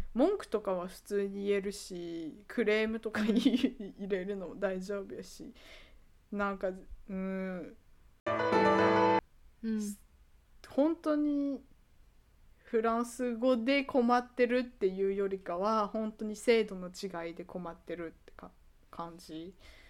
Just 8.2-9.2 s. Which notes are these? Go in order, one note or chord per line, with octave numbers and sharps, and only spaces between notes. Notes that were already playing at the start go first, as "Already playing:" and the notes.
A2 D5
B4
E3 G3 A4
D5
A2 B4
B4